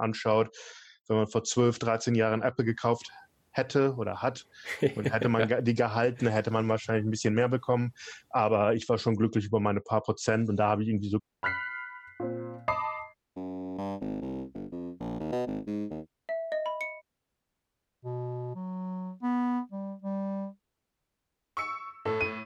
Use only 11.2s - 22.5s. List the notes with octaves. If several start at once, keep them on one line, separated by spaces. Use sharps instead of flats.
B5 F6 F#6 B6 C7
A#2 C4
D#5 A5 B5 D6 D#6 C7
F#2
G2
G#1
C2
G1
F2
A#1
D#2
B2
G#1
G#2
D#2
E5
D#5
B5
C#7
B2
F#3
B3
G3
G3
C#6 E6 C#7
A2 A4
D#7